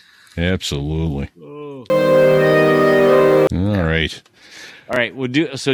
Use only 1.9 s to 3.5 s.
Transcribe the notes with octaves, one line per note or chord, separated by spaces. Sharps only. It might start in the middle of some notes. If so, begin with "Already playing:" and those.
Already playing: D#3 G3 B3 C5
D#5
D#5
C5